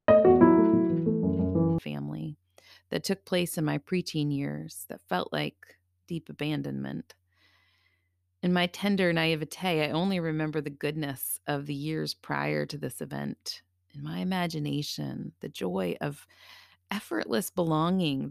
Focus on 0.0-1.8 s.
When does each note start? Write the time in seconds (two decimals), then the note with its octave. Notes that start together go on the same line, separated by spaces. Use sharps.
0.08 A3 D#5
0.25 E2 F#4
0.41 F#3 E4
0.58 A3
0.73 F#3
0.90 E3
1.06 A3
1.23 F#2
1.39 F#2
1.55 E3